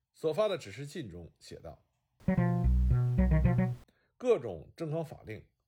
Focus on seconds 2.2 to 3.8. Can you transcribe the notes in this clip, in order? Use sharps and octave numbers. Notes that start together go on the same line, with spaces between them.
F#3
B2 F3
B1
B2
B1 F#3
D#3
B2 F3
F#3